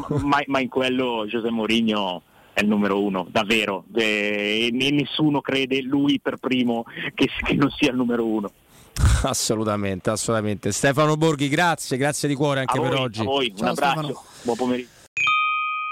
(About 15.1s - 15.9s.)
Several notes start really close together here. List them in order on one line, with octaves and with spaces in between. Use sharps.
D#7 D7 G7 D#6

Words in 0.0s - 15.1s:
Ma, ma, in quello Giuseppe Mourinho è il numero uno, davvero. E, e nessuno crede, lui per primo, che, che non sia il numero uno. Assolutamente, assolutamente. Stefano Borghi, grazie, grazie di cuore anche a per voi, oggi. A voi, Ciao, un abbraccio, Stefano. buon pomeriggio.